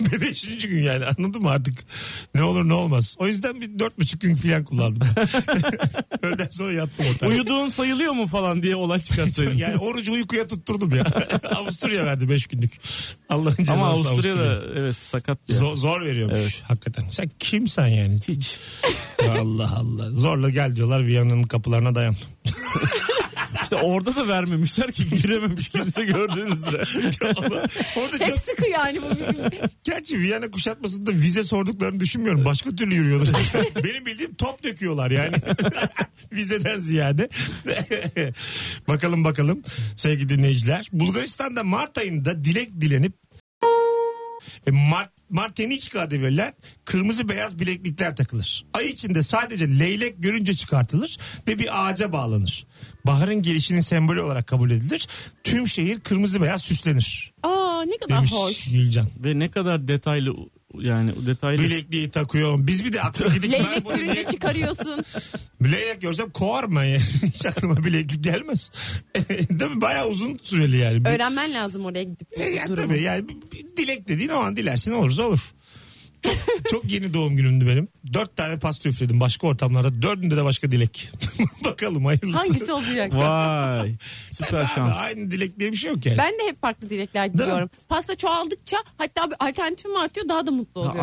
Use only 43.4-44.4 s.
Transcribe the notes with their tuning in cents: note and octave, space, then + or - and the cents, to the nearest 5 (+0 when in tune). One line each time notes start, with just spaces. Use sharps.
A#4 -5